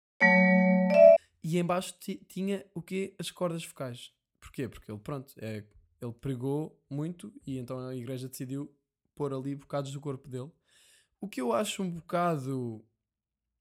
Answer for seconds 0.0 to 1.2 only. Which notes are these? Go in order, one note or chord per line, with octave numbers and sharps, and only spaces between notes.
F#3 A3 C#5
D5 E5